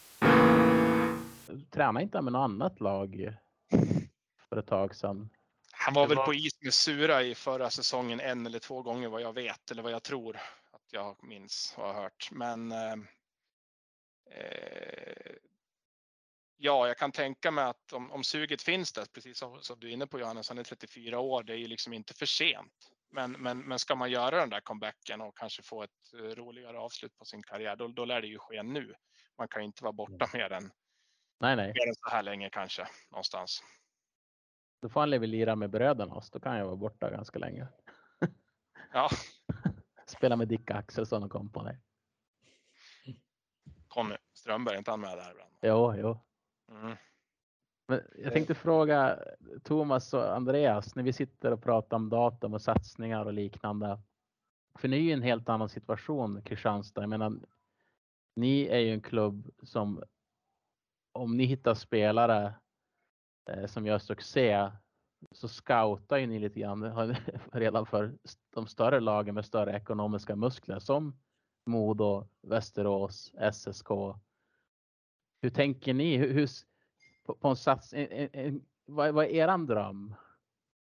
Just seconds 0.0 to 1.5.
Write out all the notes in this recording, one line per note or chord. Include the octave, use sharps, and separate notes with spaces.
D#2 A2 C#3 E3 A#3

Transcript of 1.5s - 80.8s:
Tränade inte han med något annat lag för ett tag sedan? Han var, var, väl på is med Sura i förra säsongen en eller två gånger vad jag vet eller vad jag tror att jag minns och har hört. Men eh, eh Ja, jag kan tänka mig att om, om suget finns där, precis som, som, du är inne på Johannes, han är 34 år, det är ju liksom inte för sent. Men, men, men ska man göra den där comebacken och kanske få ett uh, roligare avslut på sin karriär, då, då lär det ju ske nu. Man kan ju inte vara borta mm. mer än, nej, nej. Mer än så här länge kanske, någonstans. Då får han lira med bröderna oss, då kan jag vara borta ganska länge. Ja. Spela med Dick Axelsson och kompani. Conny Strömberg, är inte han med där? Ibland? Jo, jo. Mm. Men jag tänkte fråga Thomas och Andreas, när vi sitter och pratar om datum och satsningar och liknande. För ni är ju en helt annan situation, Kristianstad. Jag menar, ni är ju en klubb som om ni hittar spelare Eh, som gör succé så scoutar ju ni lite grann redan för de större lagen med större ekonomiska muskler som Modo, Västerås, SSK. Hur tänker ni? Hur, hur på, på, en sats, en, en, en, vad, vad är eran dröm